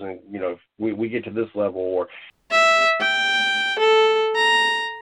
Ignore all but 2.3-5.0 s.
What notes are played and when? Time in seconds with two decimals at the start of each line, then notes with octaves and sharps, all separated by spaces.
2.51 E5
3.01 G5
3.79 A4
4.36 A#5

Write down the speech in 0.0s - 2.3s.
and you know we we get to this level or